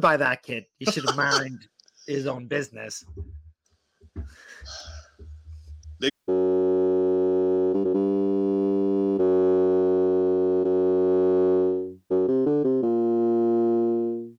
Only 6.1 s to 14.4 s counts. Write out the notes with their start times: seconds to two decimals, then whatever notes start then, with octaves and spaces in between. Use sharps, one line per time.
6.28 F#2
7.74 G2
7.85 F#2
7.94 G2
9.19 F#2
10.65 F#2
12.11 F#2
12.29 C3
12.46 D3
12.64 C3
12.82 A#2